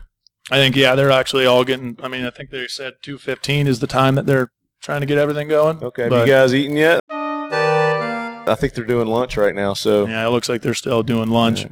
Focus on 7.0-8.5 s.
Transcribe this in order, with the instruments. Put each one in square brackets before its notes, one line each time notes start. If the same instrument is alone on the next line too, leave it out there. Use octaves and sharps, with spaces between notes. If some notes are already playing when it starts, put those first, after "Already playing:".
[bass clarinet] D4 [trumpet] D#5
[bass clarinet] D#3 [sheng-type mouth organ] G4 B4 A5 [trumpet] D5
[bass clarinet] A#3 [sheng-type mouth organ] F5